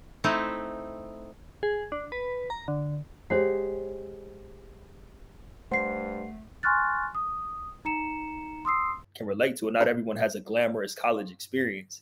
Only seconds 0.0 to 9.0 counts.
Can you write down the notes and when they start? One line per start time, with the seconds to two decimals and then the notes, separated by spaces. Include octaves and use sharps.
0.24 A3 C4 D#4 E4
1.63 G#4
1.92 D4
2.12 B4
2.50 A#5
2.68 D3
3.30 G#3 G4 C5 C#5 F#5
5.72 G2 A3 C5 F#5 C7
6.63 G#5 C6 C#6 F6 F#6 A6
7.15 D#6
7.85 D#4 A#5 C#7 E7
8.65 C6 D#6 E6 C7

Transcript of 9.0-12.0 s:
can relate to it. Not everyone has a glamorous college experience.